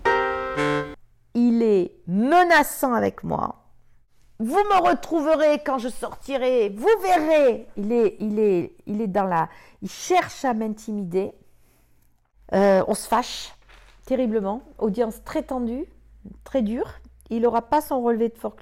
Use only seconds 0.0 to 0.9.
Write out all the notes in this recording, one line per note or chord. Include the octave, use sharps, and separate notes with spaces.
C4 G4 A#4 A#5
D3 C5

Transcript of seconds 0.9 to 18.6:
il est menaçant avec moi. Vous me retrouverez quand je sortirai, vous verrez. Il est, il est, il est dans la, il cherche à m'intimider. Euh, on se fâche terriblement. Audience très tendue, très dure. Il n'aura pas son relevé